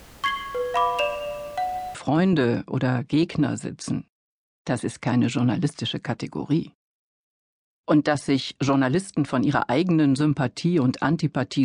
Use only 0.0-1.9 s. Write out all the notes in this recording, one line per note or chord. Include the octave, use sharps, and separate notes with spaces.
C#6 G#6 C7 F#7 G7
B4
F5 B5 D6
D5 E7 F7
F#5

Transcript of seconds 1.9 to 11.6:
Freunde oder Gegner sitzen, das ist keine journalistische Kategorie. Und dass sich Journalisten von ihrer eigenen Sympathie und Antipathie